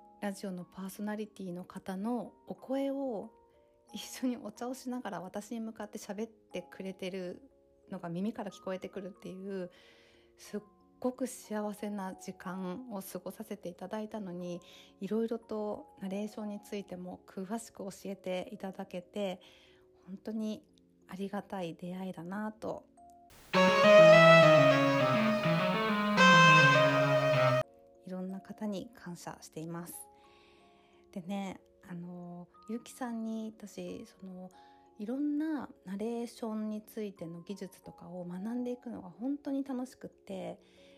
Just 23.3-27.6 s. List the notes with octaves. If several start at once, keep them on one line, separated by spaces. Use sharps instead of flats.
F#3 C#5
G#3
G#3 D#5
E3
E5
D#3 D#5
C#3
C#5
C3 D#5
A2
E3
F#3
A3
G#3
F#3 C5
E3
D#3
C#3
D#5
C3